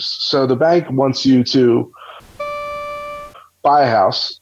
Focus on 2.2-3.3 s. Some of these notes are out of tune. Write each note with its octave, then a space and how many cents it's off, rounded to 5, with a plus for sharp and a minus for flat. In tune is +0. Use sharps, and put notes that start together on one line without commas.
D5 -5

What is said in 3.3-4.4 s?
buy a house.